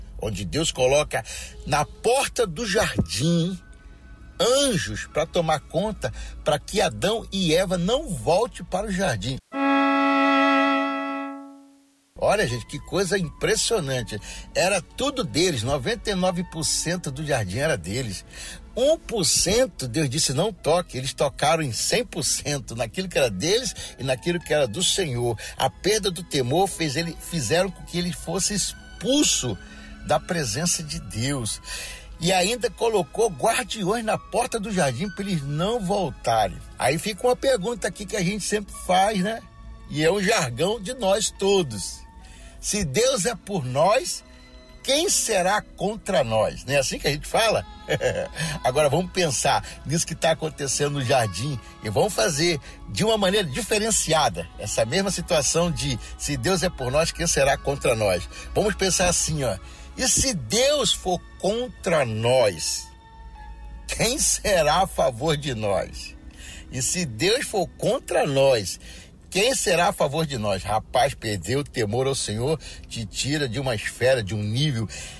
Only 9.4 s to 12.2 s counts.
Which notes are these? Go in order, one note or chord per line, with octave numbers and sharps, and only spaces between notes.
C#4 E5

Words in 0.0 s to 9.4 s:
onde Deus coloca na porta do jardim anjos para tomar conta para que Adão e Eva não volte para o jardim.